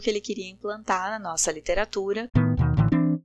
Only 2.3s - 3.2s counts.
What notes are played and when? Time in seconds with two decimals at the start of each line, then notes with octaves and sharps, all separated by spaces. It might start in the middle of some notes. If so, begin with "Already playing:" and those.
2.35 A2 D#3 B3
2.57 D#2 B2 D#3
2.77 A1 A2 D3 E3
2.92 E3 C4 D4